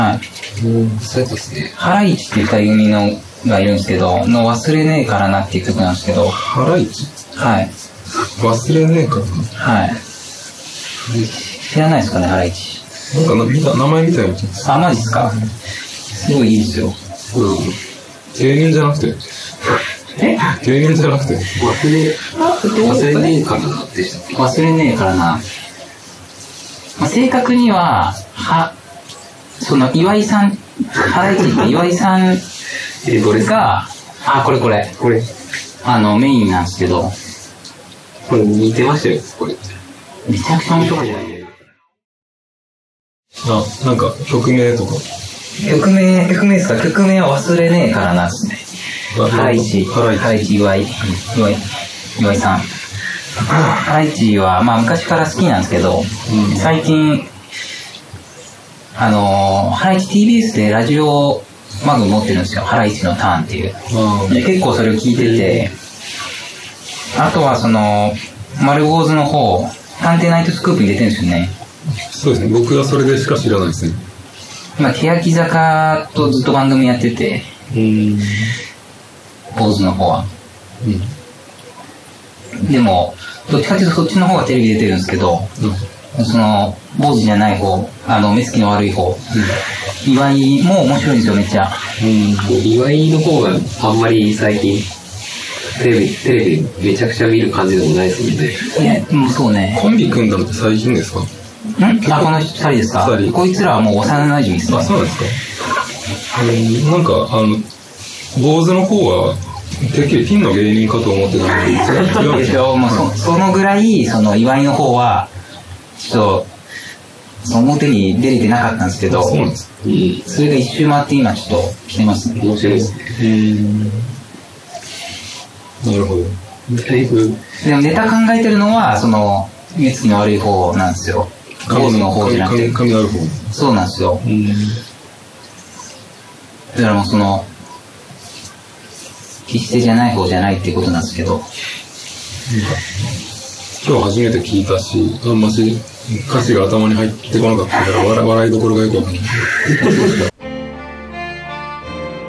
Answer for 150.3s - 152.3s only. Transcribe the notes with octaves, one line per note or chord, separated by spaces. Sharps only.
D2 D3 F3 C4
D4
F4
D4
D#2 D3 F3 C5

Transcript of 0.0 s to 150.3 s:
はい。そうやったですね。ハライチっていう二人組のがいるんですけど、の忘れねえからなっていう曲なんですけど、ハライチ？はい。忘れねえかはい。知らないですかね、ハライチ。な。なんかな見た、名前みたいなやつ。あ、マジっすか？すごいいいですよ。うん。芸人じゃなくて、え？芸人じゃなくて、忘れ、忘れねえかなでしたっけ？忘れねえからな。まあ、正確には、は、その岩井さん、ハライチって岩井さんえ、どれ？ですかが、あ、これこれ、これ、あの、メインなんですけど、これ似てましたよ、これ。めちゃくちゃ面白いじゃないあ、なんか曲名とか。曲名、曲名ですか？曲名は忘れねえからなですね。ハライチ、ハライチ岩井、岩井、岩井さん。ハライチは、まあ昔から好きなんですけど、最近、あのー、ハライチ TBS でラジオ マグ持ってるんですよ。ハライチのターンっていう。あで結構それを聞いてて、あとはその、丸坊主の方、探偵ナイトスクープに出てるんですよね。そうですね。僕はそれでしか知らないですね。今、欅坂とずっと番組やってて、うん。坊主の方は。でも、どっちかっていうとそっちの方がテレビ出てるんですけど、その、坊主じゃない方、あの、目つきの悪い方、岩井も面白いんですよ、めっちゃ。岩井の方があんまり最近、テレビ、テレビめちゃくちゃ見る感じでもないですもんね。いや、もうそうね。コンビ組んだのって最近ですか？んあ、この二人ですか？こいつらはもう幼馴染ですねあ、。そうなんですかうんなんか、あの、坊主の方は、てっきりピンの芸人かと思ってたんですかでしょ、もうそそのぐらい、その岩井の方は、ちょっと、その表に出れてなかったんですけど、そうなんです。それが一周回って今ちょっと来てますね。面白いですね。なるほど。だいぶ、でもネタ考えてるのは、その、目つきの悪い方なんですよ。坊主の方じゃなくて髪。髪のある方。そうなんですよ。だからもうその、決してじゃない方じゃないっていうことなんですけど、今日初めて聞いたし、あんまし歌詞が頭に入ってこなかったから笑笑いどころがよくわかんない。